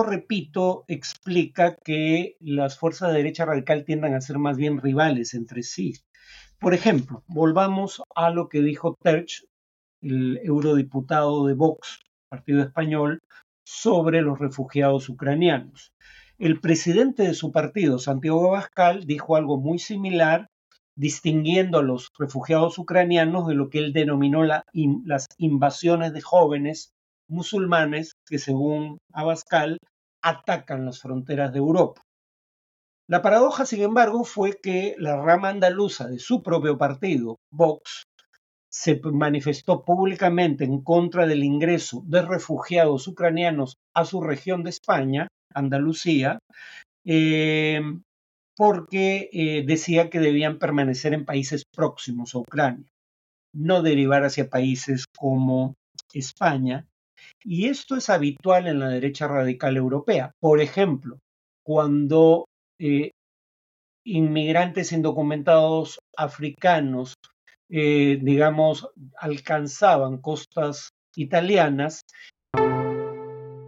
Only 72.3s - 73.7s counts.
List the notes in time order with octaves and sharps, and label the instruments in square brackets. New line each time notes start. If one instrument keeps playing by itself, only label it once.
[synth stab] C3 A4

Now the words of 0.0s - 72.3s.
repito, explica que las fuerzas de derecha radical tiendan a ser más bien rivales entre sí. Por ejemplo, volvamos a lo que dijo Terch, el eurodiputado de Vox, Partido Español, sobre los refugiados ucranianos. El presidente de su partido, Santiago Abascal, dijo algo muy similar, distinguiendo a los refugiados ucranianos de lo que él denominó las invasiones de jóvenes musulmanes que, según Abascal, atacan las fronteras de Europa. La paradoja, sin embargo, fue que la rama andaluza de su propio partido, Vox, se manifestó públicamente en contra del ingreso de refugiados ucranianos a su región de España, Andalucía, eh, porque eh, decía que debían permanecer en países próximos a Ucrania, no derivar hacia países como España. Y esto es habitual en la derecha radical europea. Por ejemplo, cuando eh, inmigrantes indocumentados africanos, eh, digamos, alcanzaban costas italianas,